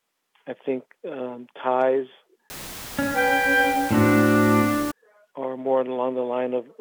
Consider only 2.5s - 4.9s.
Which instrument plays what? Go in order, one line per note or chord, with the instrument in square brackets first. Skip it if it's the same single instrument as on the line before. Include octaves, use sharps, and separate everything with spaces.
[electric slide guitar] C#4
[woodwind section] B4 G5
[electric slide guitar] A2 C4 F#4 [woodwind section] D4